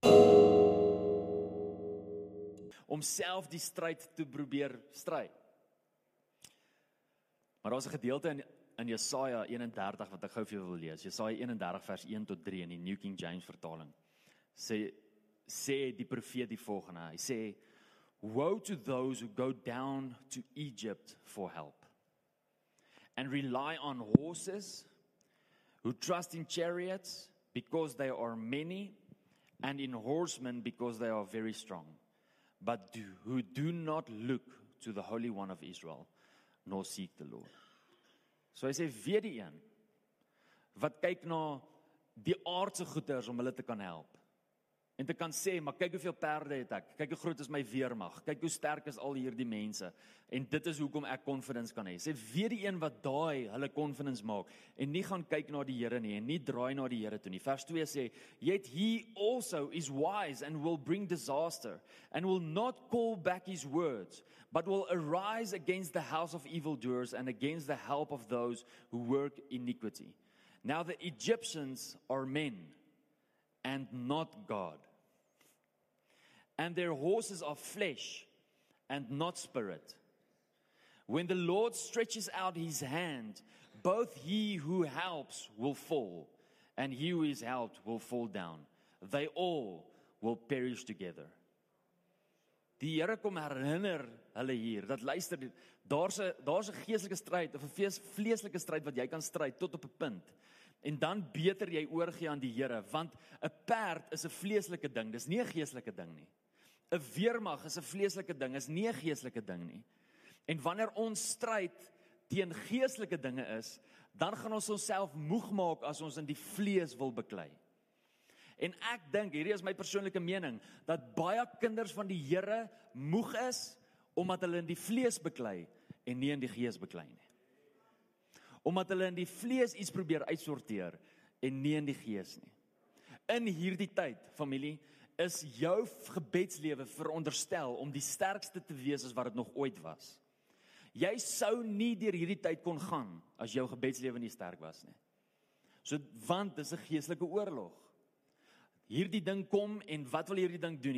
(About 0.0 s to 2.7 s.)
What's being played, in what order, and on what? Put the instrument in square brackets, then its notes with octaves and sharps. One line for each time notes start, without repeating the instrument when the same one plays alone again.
[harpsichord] E2 G#2 F#3 G#3 A#3 B3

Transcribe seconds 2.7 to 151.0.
om self die stryd te probeer stry. Maar daar's 'n gedeelte in in Jesaja 31 wat ek gou vir julle wil lees. Jesaja 31 vers 1 tot 3 in die New King James vertaling. Sê sê die profeet die volgende. Hy sê woe to those who go down to Egypt for help and rely on horses who trust in chariots because they are many and in horsemen because they are very strong but do, who do not look to the holy one of Israel nor seek the Lord. So hy sê weer die een wat kyk na die aardse goederes om hulle te kan help en te kan sê, maar kyk hoeveel perde het ek. Kyk hoe groot is my weermag. Kyk hoe sterk is al hierdie mense. En dit is hoekom ek confidence kan hê. Sê weer die een wat daai hulle confidence maak en nie gaan kyk na die Here nie en nie draai na die Here toe nie. Vers 2 sê, "Yet he also is wise and will bring disaster and will not call back his words, but will arise against the house of evildoers and against the help of those who work iniquity." Now the Egyptians are men and not God and their horses are flesh and not spirit. When the Lord stretches out his hand, both he who helps will fall, and he who is helped will fall down. They all will perish together. Die Here kom herinner hulle hier dat luister daar's 'n daar's 'n geestelike stryd of 'n vleeslike stryd wat jy kan stry tot op 'n punt. En dan beter jy oorgie aan die Here want 'n perd is 'n vleeslike ding, dis nie 'n geestelike ding nie. 'n weermag is 'n vleeslike ding, is nie 'n geestelike ding nie. En wanneer ons stryd teen geestelike dinge is, dan gaan ons onsself moeg maak as ons in die vlees wil beklei. En ek dink hierdie is my persoonlike mening dat baie kinders van die Here moeg is omdat hulle in die vlees beklei en nie in die gees beklei nie. Omdat hulle in die vlees iets probeer uitsorteer en nie in die gees nie. In hierdie tyd, familie, is jou gebedslewe veronderstel om die sterkste te wees as wat dit nog ooit was. Jy sou nie deur hierdie tyd kon gaan as jou gebedslewe nie sterk was nie. So want dis 'n geestelike oorlog hierdie ding kom en wat wil hierdie ding doen?